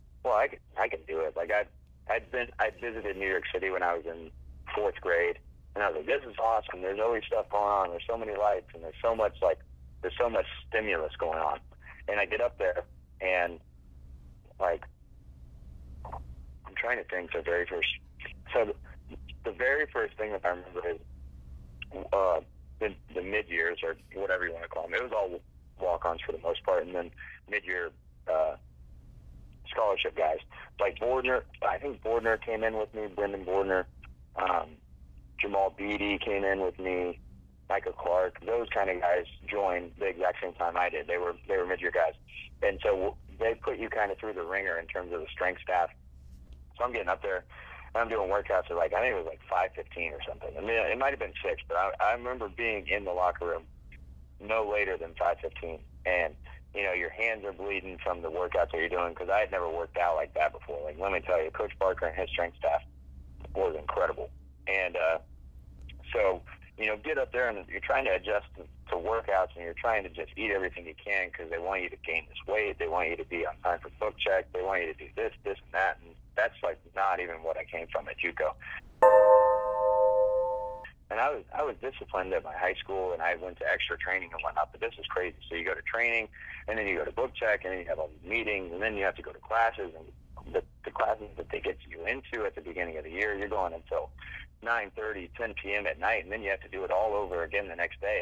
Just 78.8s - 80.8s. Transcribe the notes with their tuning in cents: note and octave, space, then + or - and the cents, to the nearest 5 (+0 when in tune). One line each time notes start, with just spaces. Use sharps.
C5 -5 D#5 +0 A5 +20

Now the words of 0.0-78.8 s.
well, I can I can do it. Like I I'd been I'd visited New York City when I was in fourth grade, and I was like, this is awesome. There's always stuff going on. There's so many lights, and there's so much like there's so much stimulus going on. And I get up there, and like I'm trying to think the very first. So the very first thing that I remember is uh, the, the mid years or whatever you want to call them. It was all walk-ons for the most part, and then mid-year uh, scholarship guys like Bordner. I think Bordner came in with me. Brendan Bordner, um, Jamal Beatty came in with me. Michael Clark, those kind of guys joined the exact same time I did. They were they were mid-year guys, and so they put you kind of through the ringer in terms of the strength staff. So I'm getting up there I'm doing workouts at like I think it was like five fifteen or something. I mean, it might have been six, but I, I remember being in the locker room no later than five fifteen, and you know your hands are bleeding from the workouts that you're doing because I had never worked out like that before. Like let me tell you, Coach Barker and his strength staff was incredible, and uh, so you know get up there and you're trying to adjust to, to workouts and you're trying to just eat everything you can because they want you to gain this weight, they want you to be on time for book check, they want you to do this, this, and that, and that's like not even what I came from at JUCO.